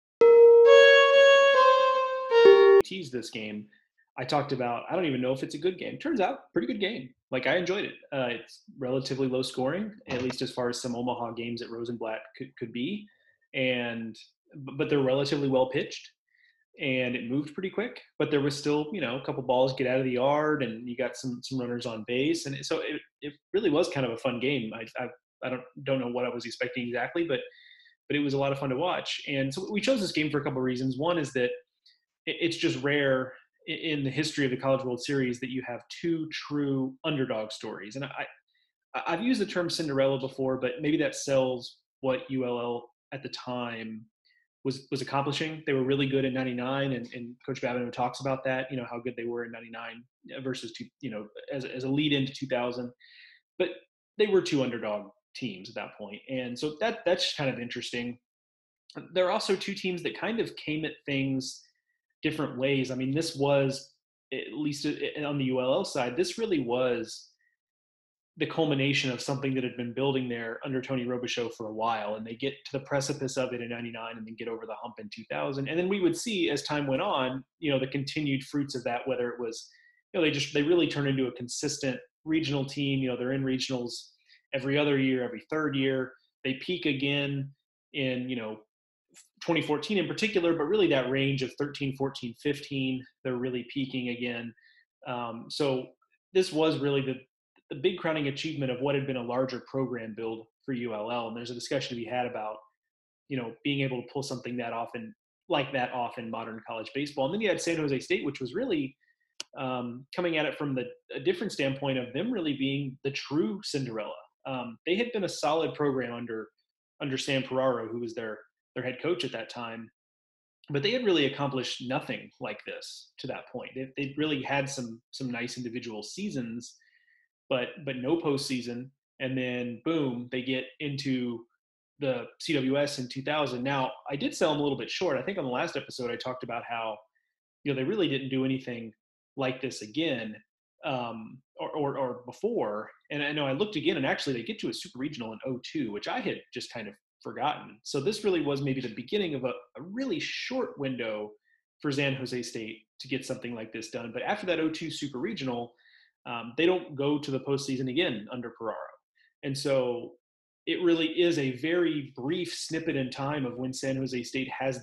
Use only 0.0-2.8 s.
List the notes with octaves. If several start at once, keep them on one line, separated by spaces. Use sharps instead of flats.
A#4
C#5
C#5
C5
A#4
G4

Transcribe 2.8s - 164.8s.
teased this game, I talked about I don't even know if it's a good game. Turns out, pretty good game. Like I enjoyed it. Uh, it's relatively low scoring, at least as far as some Omaha games at Rosenblatt could, could be, and but they're relatively well pitched, and it moved pretty quick. But there was still you know a couple balls get out of the yard, and you got some some runners on base, and so it it really was kind of a fun game. I I, I don't don't know what I was expecting exactly, but but it was a lot of fun to watch. And so we chose this game for a couple of reasons. One is that it's just rare in the history of the College World Series that you have two true underdog stories. And I, I've used the term Cinderella before, but maybe that sells what ULL at the time was was accomplishing. They were really good in '99, and, and Coach Babineaux talks about that. You know how good they were in '99 versus two, you know as as a lead into 2000. But they were two underdog teams at that point, and so that that's kind of interesting. There are also two teams that kind of came at things different ways. I mean, this was at least on the ULL side, this really was the culmination of something that had been building there under Tony Robichaux for a while, and they get to the precipice of it in '99, and then get over the hump in 2000, and then we would see as time went on, you know, the continued fruits of that. Whether it was, you know, they just they really turn into a consistent regional team. You know, they're in regionals every other year, every third year. They peak again in you know 2014 in particular, but really that range of 13, 14, 15, they're really peaking again. Um, so this was really the, the big crowning achievement of what had been a larger program build for ULL. And there's a discussion to be had about, you know, being able to pull something that often like that off in modern college baseball. And then you had San Jose State, which was really um, coming at it from the a different standpoint of them really being the true Cinderella. Um, they had been a solid program under under Sam Piraro, who was their their head coach at that time. But they had really accomplished nothing like this to that point. They, they really had some some nice individual seasons, but but no postseason. And then boom, they get into the CWS in 2000. Now I did sell them a little bit short. I think on the last episode I talked about how you know they really didn't do anything like this again um, or, or, or, before. And I know I looked again, and actually they get to a super regional in 02, which I had just kind of forgotten. So this really was maybe the beginning of a, a really short window for San Jose State to get something like this done. But after that 02 Super Regional, um, they don't go to the postseason again under Piraro. And so it really is a very brief snippet in time of when San Jose State has